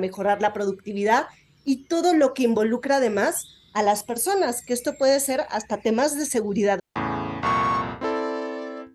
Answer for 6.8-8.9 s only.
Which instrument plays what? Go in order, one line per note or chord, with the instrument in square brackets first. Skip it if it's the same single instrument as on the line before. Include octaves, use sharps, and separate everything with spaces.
[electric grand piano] E2 A2 C#3
[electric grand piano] C2 F2 A#2 [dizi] C#6
[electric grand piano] C4 E4 A4 [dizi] D5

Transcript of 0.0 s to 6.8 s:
mejorar la productividad y todo lo que involucra además a las personas, que esto puede ser hasta temas de seguridad